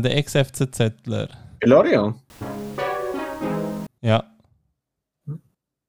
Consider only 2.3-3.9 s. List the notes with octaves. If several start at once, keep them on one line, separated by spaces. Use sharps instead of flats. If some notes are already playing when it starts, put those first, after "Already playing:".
G#2 C#3
F#4 G4 B4 C#5 D5
C#4 D#4
E3 G#3 C4 D#4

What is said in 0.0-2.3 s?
der Ex-FCZler. Lorient?